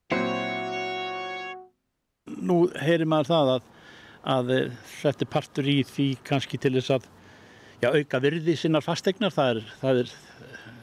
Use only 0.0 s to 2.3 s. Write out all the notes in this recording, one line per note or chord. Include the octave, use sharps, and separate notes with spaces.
A#2 F#3 C4 E4 F#4 C5 C#5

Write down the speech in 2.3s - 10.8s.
nú heyrir maður það að, að eh, þetta er partur í því kannski til þess að já, auka virði sinnar fastegnar, það er, það er